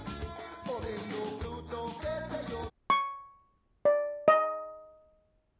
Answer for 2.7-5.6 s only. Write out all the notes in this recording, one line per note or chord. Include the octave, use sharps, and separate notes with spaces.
C#6
D5
D#5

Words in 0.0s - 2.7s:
O vendo fruto, qué sé yo,